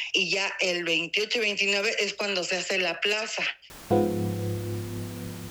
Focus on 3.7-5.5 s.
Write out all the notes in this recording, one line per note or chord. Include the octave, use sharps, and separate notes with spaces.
G#2 F3 B3